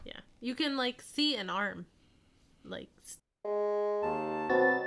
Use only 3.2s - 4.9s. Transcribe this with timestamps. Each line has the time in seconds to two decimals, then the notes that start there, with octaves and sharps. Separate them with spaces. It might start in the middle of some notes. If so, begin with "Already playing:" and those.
3.45 G#3
4.02 D#2 A5
4.49 B2 F#3 C4 F#4 A6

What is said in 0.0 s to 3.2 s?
yeah. You can like see an arm, like